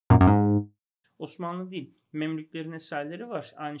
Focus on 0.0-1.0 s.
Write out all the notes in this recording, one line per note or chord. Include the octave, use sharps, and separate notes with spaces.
F#2 A#2
F#2
G#2